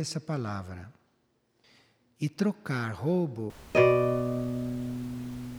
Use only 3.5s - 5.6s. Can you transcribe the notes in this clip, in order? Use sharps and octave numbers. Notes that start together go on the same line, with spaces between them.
B2 D5 D#5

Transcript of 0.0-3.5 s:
essa palavra e trocar roubo